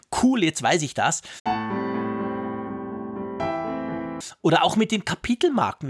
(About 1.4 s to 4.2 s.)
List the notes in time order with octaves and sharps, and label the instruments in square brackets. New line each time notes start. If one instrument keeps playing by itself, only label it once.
[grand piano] A2 F#5 A5
G3 C4
A2
G3 C4
A2
G3 C4
A2
G3 C4
E3 E5 G5
A3 C4
E3